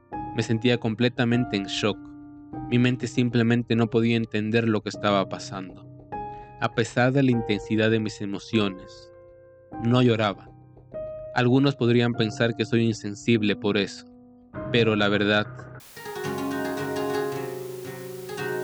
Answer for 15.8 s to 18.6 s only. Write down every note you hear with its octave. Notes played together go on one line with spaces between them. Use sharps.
A#4
G#4
F#4
F#2 C#3 G#3 C#4 F4
C#4 F4
D#4 F#4
F4 G#4
F#2 C#3 G#3 F#4 A#4
F4 G#4
F4 F#4 G#4
C3 F#3
C3 F#3
G#4
C3 F#3 D#4 F#4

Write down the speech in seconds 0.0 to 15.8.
me sentía completamente en shock. Mi mente simplemente no podía entender lo que estaba pasando. A pesar de la intensidad de mis emociones, no lloraba, algunos podrían pensar que soy insensible por eso, pero la verdad